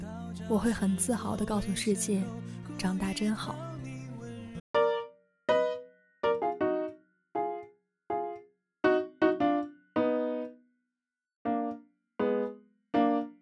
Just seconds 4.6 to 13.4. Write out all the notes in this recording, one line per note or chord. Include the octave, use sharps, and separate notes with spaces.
A#4 D5
B4 D#5
A#4 D5
F4 G#4
D#4 F#4
F4 G#4
F4 G#4
D#4 F#4
D#4 F#4
D4 F4
B3 D#4
A#3 D4
G#3 B3
A#3 D4